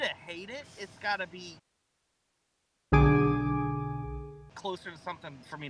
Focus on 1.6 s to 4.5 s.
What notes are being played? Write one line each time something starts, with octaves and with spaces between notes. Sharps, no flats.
B1 D3 G#4 G#5 D6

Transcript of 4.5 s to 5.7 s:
closer to something for me